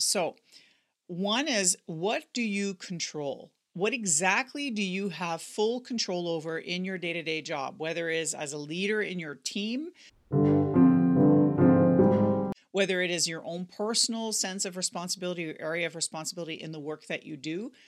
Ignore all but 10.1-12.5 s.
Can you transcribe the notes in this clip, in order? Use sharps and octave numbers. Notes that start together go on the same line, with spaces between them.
G2 D3
F3 C4
G2 D3
G#2 F3 C4
G#2 G3